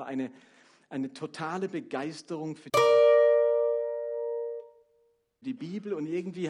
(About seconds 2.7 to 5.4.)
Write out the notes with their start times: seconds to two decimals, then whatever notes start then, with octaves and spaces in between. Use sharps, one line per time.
2.74 A#4 D5